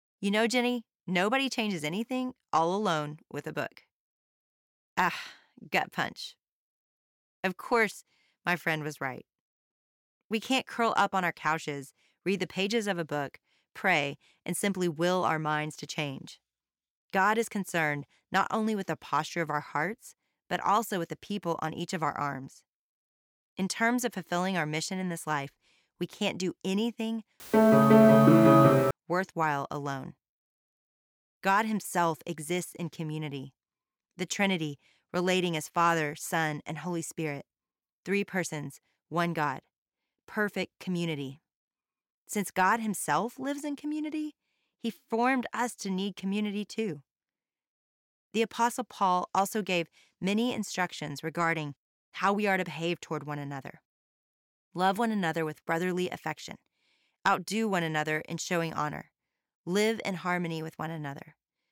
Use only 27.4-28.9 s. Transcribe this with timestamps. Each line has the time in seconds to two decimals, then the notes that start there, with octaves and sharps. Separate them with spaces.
27.54 A3
27.72 C#3
27.90 A3
28.09 C#3
28.27 E3
28.45 C#3
28.64 C3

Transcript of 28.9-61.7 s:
worthwhile alone. God Himself exists in community. The Trinity, relating as Father, Son, and Holy Spirit. Three persons, one God. Perfect community. Since God Himself lives in community, He formed us to need community too. The Apostle Paul also gave many instructions regarding how we are to behave toward one another. Love one another with brotherly affection. Outdo one another in showing honor. Live in harmony with one another.